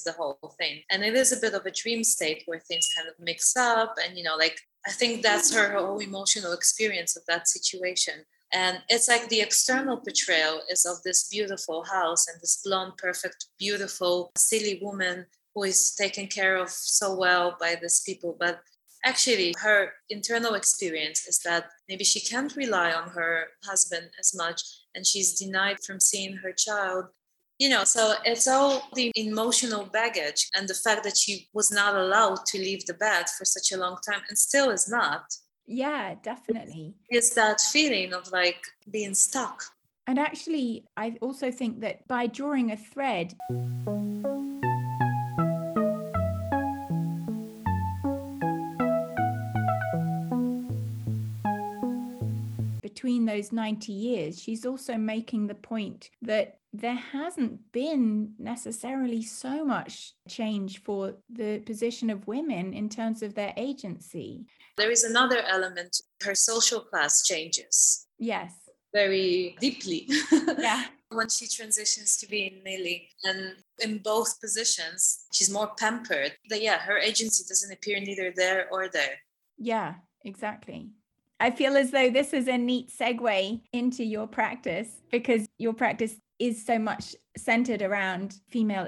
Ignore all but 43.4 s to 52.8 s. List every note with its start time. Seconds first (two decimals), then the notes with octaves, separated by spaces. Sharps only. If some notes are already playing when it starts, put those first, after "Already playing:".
Already playing: F#5
43.49 B2
43.87 G#3
44.24 C#4
44.63 B2 A5
45.00 B2 G#5
45.38 E3 E5
45.76 A3 D#5
46.14 F#2 E5
46.52 C#4 G#5
46.90 E3
47.28 A3
47.66 F#2 A5
48.04 C#4
48.41 E3 G#5
48.80 B3 E5
49.17 A2 F#5
49.55 A2 F#5
49.68 E5
49.81 F#5
49.93 E3
50.31 B3
50.70 A2
51.07 A2
51.45 G#3 G#5
51.83 B3
52.21 A2
52.59 A2